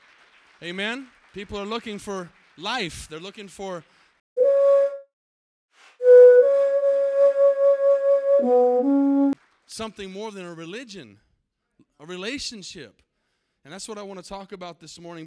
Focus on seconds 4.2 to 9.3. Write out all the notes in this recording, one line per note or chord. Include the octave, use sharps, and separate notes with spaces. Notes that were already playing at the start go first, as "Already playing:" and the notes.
B4
C#5
B4
C#5
C#5
B3
C#4